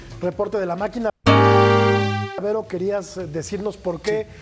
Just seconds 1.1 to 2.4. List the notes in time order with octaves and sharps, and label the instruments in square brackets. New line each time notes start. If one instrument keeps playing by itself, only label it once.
[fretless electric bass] G#2 [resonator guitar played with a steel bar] G#3 C#4 D5 [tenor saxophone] A#3 [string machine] G4